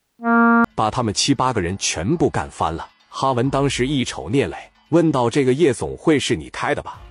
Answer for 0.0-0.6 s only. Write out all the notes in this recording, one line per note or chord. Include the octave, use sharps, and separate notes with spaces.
A#3